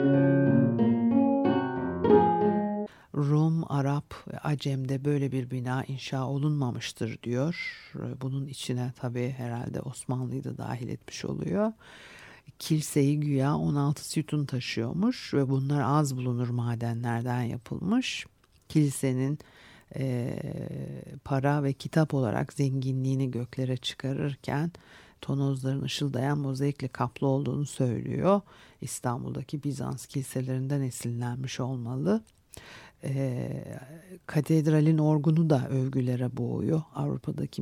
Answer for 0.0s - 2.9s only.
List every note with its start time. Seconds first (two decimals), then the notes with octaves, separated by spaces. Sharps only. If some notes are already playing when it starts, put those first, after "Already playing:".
Already playing: C#3 F#4
0.13 F3
0.46 A#2
0.79 A#3
1.11 C#4
1.44 C3 F#4
1.76 F2
2.04 A#4
2.09 F3 G#4
2.41 G#3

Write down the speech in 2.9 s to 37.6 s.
Rum, Arap Acem'de böyle bir bina inşa olunmamıştır diyor. Bunun içine tabii herhalde Osmanlı'yı da dahil etmiş oluyor. Kiliseyi güya 16 sütun taşıyormuş ve bunlar az bulunur madenlerden yapılmış. kilisenin e, para ve kitap olarak zenginliğini göklere çıkarırken tonozların ışıldayan mozaikle kaplı olduğunu söylüyor. İstanbul'daki Bizans kiliselerinden esinlenmiş olmalı. E, katedralin orgunu da övgülere boğuyor. Avrupa'daki